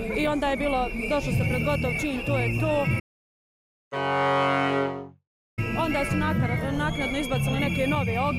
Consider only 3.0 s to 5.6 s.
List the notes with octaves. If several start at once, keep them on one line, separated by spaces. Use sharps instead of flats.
F#2 C#3